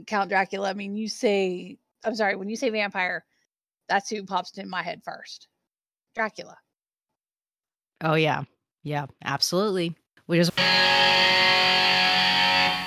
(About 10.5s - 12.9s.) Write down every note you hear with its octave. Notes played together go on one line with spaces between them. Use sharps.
F#3 G#4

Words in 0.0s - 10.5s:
Count Dracula, I mean, you say I'm sorry, when you say vampire, that's who pops in my head first. Dracula. Oh yeah. Yeah, absolutely. Which is